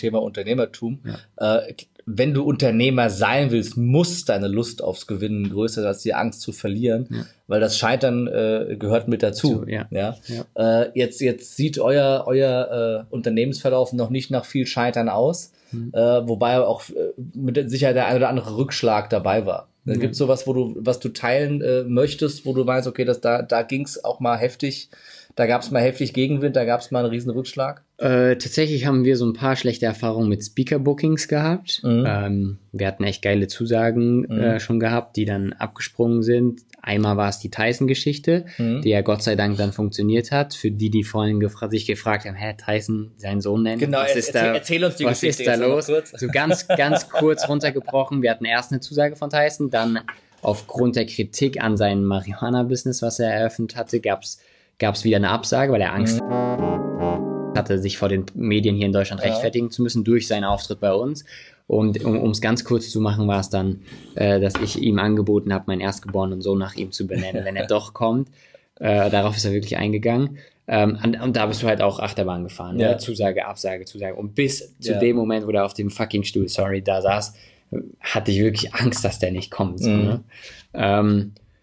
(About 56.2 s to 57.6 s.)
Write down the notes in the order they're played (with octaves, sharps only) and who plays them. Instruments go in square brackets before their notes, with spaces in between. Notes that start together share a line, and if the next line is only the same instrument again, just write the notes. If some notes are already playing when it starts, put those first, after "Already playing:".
Already playing: [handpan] G#3 B3 D4 G4
[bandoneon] B2
[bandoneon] F2 [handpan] D3 G3 C4 D#4 G#4
[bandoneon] F2
[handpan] G3 C4 D#4 G4